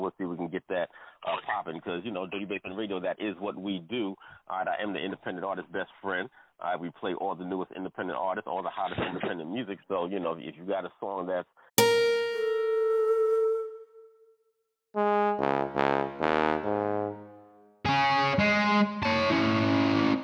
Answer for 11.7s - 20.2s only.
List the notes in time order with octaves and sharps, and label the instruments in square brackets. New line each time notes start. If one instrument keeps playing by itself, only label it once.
[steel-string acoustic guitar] A#4
[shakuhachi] A4
[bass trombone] G#3
C#2
C#2
D#2
G#2
[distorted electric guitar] C#4 G#4
G#3
C#5 A5
C#4 E4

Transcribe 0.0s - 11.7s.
we'll see if we can get that uh, popping. Because you know, Dirty Basement Radio, that is what we do. All right, I am the independent artist best friend. All right, we play all the newest independent artists, all the hottest independent music. So you know, if you got a song that's